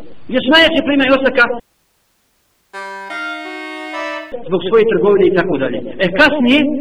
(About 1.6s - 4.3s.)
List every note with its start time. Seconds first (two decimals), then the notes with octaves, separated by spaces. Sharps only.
2.74 G3
3.10 D#4 F5
3.45 F#4
3.93 D5 E5 B5